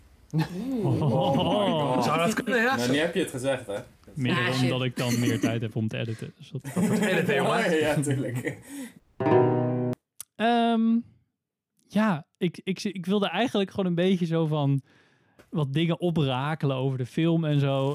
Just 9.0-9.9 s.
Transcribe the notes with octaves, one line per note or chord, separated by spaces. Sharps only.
C3
D#3
B2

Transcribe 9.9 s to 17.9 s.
Ehm, ja, ik, ik, ik wilde eigenlijk gewoon een beetje zo van wat dingen oprakelen over de film en zo.